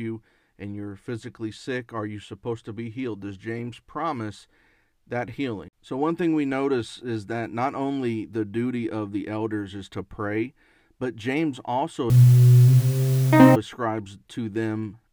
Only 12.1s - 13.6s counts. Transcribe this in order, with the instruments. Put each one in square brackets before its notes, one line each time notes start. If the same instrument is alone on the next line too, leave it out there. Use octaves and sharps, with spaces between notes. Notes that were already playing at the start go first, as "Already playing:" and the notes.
Already playing: [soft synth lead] B2
C3
[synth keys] D#4
C4